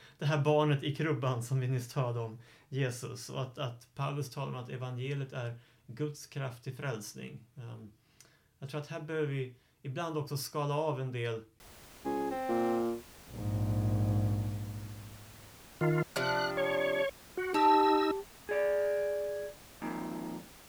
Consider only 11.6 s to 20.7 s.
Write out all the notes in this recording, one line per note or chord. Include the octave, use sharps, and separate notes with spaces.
C#2 G#4
C4
A#2
A#1 G#2
D#3 F4
C3 F3 D4 F#6
C#5
F#4
D#4 G4 A5 E6
G#4 D5
F2 A#2 D#3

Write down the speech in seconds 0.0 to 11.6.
det här barnet i krubban som vi nyss hörde om, Jesus. Och att, att Paulus talar om att evangeliet är Guds kraft till frälsning. Ehm, jag tror att här behöver vi ibland också skala av en del